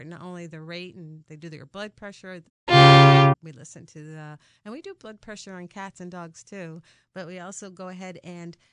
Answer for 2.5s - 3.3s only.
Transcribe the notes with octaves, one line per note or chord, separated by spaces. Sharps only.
C#3 F4 G4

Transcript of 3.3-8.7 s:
We listen to the and we do blood pressure on cats and dogs too. But we also go ahead and